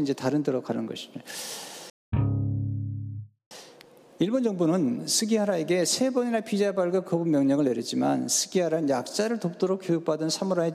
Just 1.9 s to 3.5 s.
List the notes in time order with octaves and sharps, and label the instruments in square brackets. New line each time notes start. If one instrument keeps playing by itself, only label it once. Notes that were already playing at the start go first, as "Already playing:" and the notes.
[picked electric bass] G#2 C#3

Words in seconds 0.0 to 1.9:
이제 다른 데로 가는 것이죠.